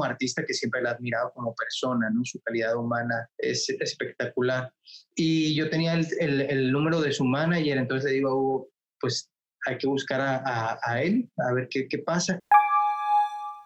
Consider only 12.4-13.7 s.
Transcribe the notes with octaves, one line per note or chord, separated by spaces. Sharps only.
G#5 D6